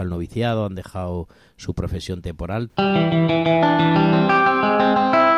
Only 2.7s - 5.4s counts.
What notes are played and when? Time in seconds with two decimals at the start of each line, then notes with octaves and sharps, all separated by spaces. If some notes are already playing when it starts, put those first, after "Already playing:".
2.79 G3
2.96 E3
3.12 E3
3.29 E3
3.46 E3
3.63 D4
3.79 E3
3.96 G3
4.13 C4
4.29 G4
4.46 C4
4.63 G#3
4.80 C4
4.96 C4
5.13 E4